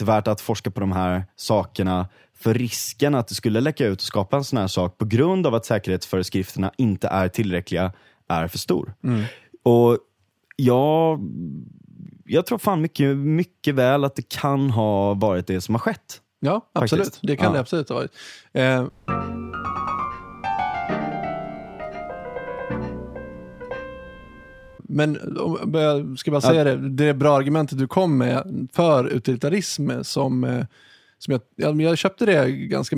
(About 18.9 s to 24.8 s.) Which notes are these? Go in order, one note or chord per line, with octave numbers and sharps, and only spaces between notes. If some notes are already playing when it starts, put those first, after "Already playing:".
F2 C#3 F#3 A#3 D6 E6
D#6 F6
C#6 D#6
C#6 D#6
C#6 D#6
C6 D6
G5 A5
F#5 G#5
F5 G5
D#3 F#3 A3 D4 G4 D#5 F5
F5 G5
F5 G5
E5 F#5
D#5 F5
D#5 F5
C5
B4
C5
B4 C#5
C5
C2 B2 F#3 A3 D4 B4
C5
B4
C5